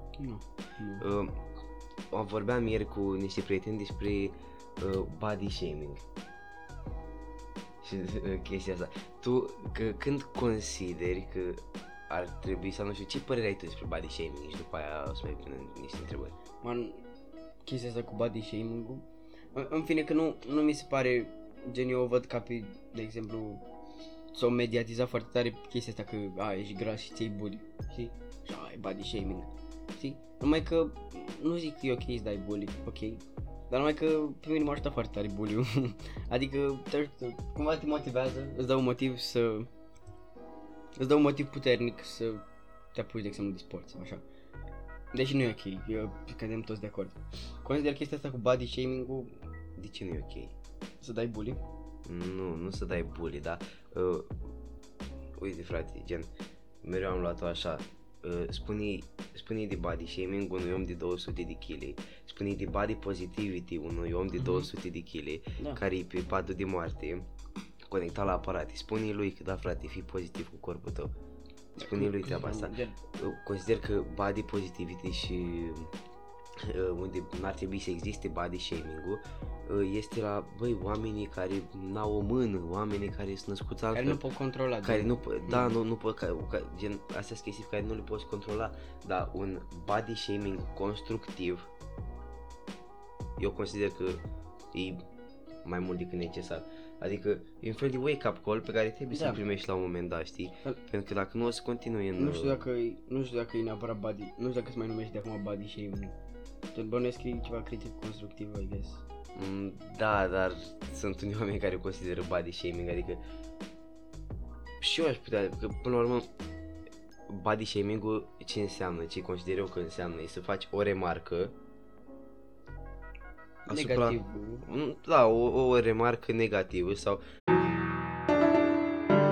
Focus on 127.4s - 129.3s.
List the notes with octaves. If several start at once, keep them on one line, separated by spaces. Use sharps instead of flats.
E2 B2 F#3
D4
E4
D4
D3 G3